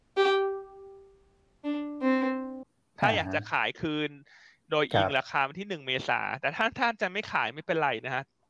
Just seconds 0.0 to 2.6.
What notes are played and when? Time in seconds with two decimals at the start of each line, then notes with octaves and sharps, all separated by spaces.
0.17 G4
1.64 D4
2.01 C4